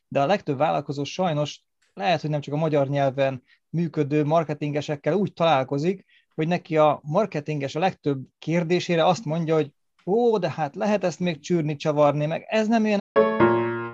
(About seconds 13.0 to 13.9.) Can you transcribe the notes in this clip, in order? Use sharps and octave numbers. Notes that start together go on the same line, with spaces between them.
A3 C#5
A#2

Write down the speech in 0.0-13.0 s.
de a legtöbb vállalkozó sajnos lehet, hogy nem csak a magyar nyelven működő marketingesekkel úgy találkozik, hogy neki a marketinges a legtöbb kérdésére azt mondja, hogy ó, de hát lehet ezt még csűrni, csavarni, meg ez nem ilyen